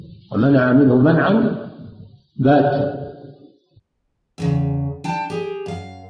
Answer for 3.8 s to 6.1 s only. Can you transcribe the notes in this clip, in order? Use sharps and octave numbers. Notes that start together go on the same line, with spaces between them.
E2 A2 C#3
D4 G5 A5
G4 G#4
F#2 F5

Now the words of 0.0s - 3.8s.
ومنع منه منعا بات